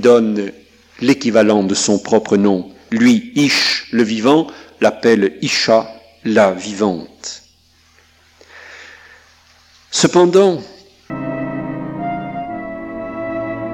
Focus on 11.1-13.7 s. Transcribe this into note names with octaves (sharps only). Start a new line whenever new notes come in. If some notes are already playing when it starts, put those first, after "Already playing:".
Already playing: C#3 E3 G3 C4 D#4 E5
F5
A#2 G3 A#3 C#4 E4 E5
E5